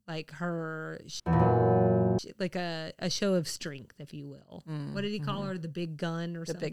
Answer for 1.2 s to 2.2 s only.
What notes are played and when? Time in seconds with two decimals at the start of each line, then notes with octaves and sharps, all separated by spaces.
1.26 E2
1.33 A#2
1.39 F#2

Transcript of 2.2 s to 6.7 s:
like a, a show of strength, if you will. What did he call mm-hmm. her? The big gun or The something?